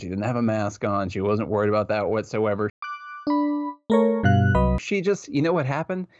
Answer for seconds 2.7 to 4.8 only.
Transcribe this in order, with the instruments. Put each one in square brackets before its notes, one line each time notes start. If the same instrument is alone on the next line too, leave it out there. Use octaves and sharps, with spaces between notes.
[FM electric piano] D6 F#6
D4 B5
A3 A#4 C#5
G2 B2 F5 F#6
C2 F#3 B4 D#5 B5